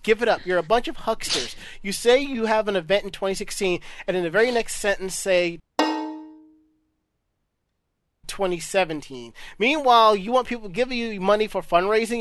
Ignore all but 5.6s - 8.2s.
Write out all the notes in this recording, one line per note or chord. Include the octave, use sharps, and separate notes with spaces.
D#4 A4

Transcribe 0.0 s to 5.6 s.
Give it up. You're a bunch of hucksters. You say you have an event in 2016, and in the very next sentence say